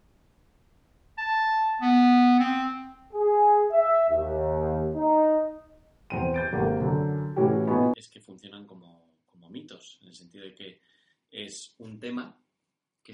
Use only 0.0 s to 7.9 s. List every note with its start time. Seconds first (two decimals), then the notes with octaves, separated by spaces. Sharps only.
1.18 A5
1.81 B3
2.39 C4
3.13 G#4
3.72 E5
4.10 D#2
4.95 D#4
6.10 E2 C4 D#7
6.34 G6 A6 D7
6.53 G#1 A#3 G4
6.80 F#2 D3
7.36 A2 E3 C#4 F#4 G4
7.67 A#2 B3 D#4 G#5 C#6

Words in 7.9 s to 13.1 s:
es que funcionan como, como mitos, en el sentido de que es un tema que